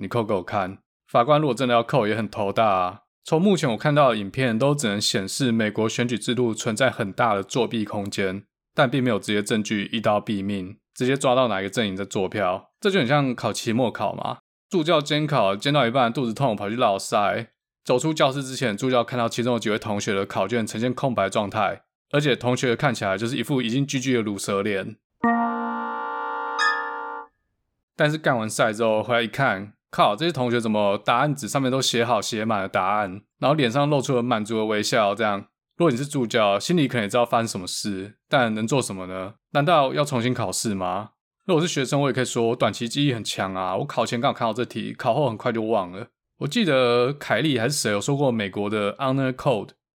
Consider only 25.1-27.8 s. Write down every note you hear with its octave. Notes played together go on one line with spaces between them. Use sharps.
A#3 C4 D4 A#4
D#6 G#6 A6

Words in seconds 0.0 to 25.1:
你扣给我看。法官如果真的要扣，也很头大啊。从目前我看到的影片，都只能显示美国选举制度存在很大的作弊空间，但并没有直接证据一刀毙命，直接抓到哪一个阵营在作票。这就很像考期末考嘛，助教监考监到一半肚子痛，跑去落赛。走出教室之前，助教看到其中有几位同学的考卷呈现空白状态，而且同学看起来就是一副已经 GG 的卤蛇脸。